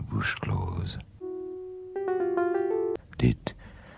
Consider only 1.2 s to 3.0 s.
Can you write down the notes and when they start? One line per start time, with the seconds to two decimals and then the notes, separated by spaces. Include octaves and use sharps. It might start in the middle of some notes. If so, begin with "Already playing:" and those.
Already playing: E4 F#4
1.96 G4
2.08 F#4
2.20 F4
2.37 F4
2.54 G4
2.71 A4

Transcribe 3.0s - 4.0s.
Dites,